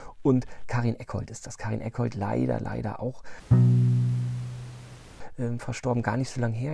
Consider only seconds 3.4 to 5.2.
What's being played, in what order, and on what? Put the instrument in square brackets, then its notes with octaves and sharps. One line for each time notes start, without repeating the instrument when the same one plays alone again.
[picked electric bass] B2 F#3